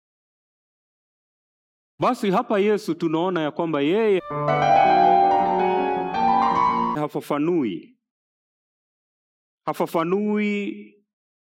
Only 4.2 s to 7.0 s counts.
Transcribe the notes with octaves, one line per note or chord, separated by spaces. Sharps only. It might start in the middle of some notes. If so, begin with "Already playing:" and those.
Already playing: D5
D3
B3 E5 F#5
D#4 F5 G5
F#5 G#5
F#3
F5 G5
B3 F5 G5
D4
A#5
F#3
A5
G#3 F#5 G#5
C#4
F3
A#3 G5 A5
C#4 A5 B5
A#5 C6
F3 B5 C#6
A#3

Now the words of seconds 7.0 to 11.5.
hafafanui hafafanui